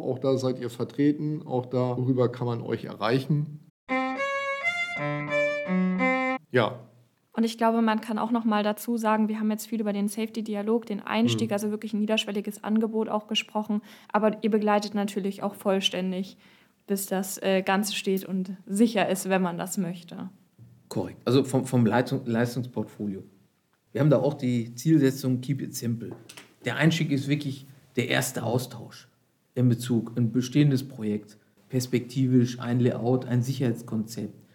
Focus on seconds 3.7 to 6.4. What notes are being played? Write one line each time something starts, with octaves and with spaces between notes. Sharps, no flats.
C4
C#5
F5
D3
D5
F#3
C4